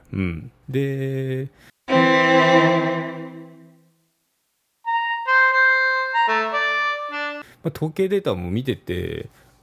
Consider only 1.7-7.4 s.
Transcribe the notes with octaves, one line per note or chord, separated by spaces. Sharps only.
E3 C4
A#5
C5
C5
A#5
A3
D5
D4